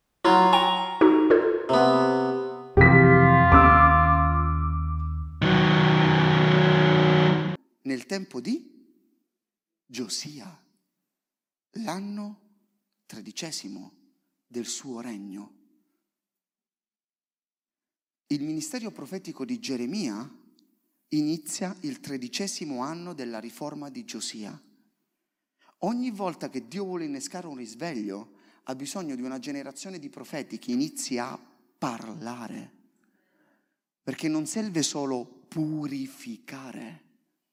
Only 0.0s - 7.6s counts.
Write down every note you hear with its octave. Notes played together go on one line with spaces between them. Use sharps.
F#3 E4 F4
G5 A#5 C#6
D#4 F#4 A4
F4 A4 C5
C3 B3
F2 C3 E3 F4 G4 B6
D#2 C#4 D6 E6
D#3 F#3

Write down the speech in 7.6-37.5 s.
nel tempo di Giosia, l'anno tredicesimo del suo regno. Il ministero profetico di Geremia inizia il tredicesimo anno della riforma di Giosia. Ogni volta che Dio vuole innescare un risveglio, ha bisogno di una generazione di profeti che inizi a parlare. Perché non serve solo purificare.